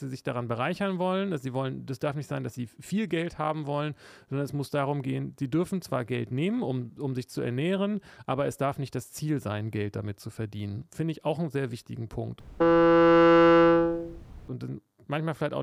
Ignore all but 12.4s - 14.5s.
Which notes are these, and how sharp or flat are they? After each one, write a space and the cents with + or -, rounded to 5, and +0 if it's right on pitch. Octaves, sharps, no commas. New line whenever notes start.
E3 +30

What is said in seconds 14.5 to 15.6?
Und manchmal vielleicht auch